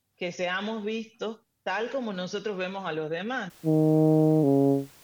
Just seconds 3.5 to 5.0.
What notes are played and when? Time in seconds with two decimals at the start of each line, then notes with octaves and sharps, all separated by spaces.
3.65 D#3
4.43 C#3